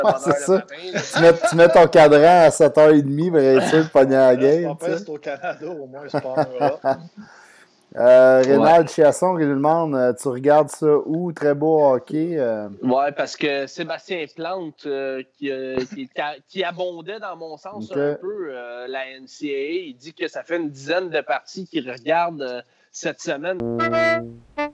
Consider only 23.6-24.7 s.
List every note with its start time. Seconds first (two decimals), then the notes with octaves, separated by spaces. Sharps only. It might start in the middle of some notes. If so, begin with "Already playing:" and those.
Already playing: A#2
23.79 E4 E5
23.93 E4 E5
24.58 D4